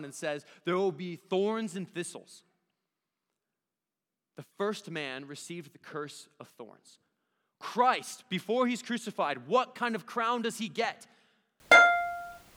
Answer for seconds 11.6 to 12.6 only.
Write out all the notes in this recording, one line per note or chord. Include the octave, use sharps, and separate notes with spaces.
F5